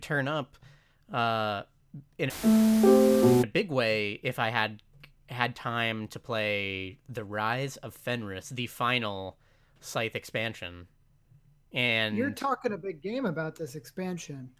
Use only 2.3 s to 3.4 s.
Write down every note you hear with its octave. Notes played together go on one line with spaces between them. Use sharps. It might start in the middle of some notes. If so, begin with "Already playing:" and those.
A3
C4 G4
B2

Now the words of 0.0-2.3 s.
turn up, uh, in